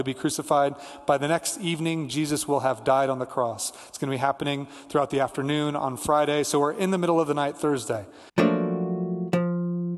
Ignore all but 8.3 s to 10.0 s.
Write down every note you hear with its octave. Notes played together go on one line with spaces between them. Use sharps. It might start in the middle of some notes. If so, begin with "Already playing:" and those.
F3 F#3 A3 A#3 D4 F#4
F3